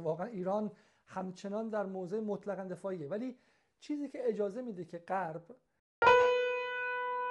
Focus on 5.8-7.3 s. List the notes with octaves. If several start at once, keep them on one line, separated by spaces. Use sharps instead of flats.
A#4
B4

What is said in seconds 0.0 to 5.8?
واقعا ایران همچنان در موضع مطلقا دفاعیه. ولی چیزی که اجازه میده که غرب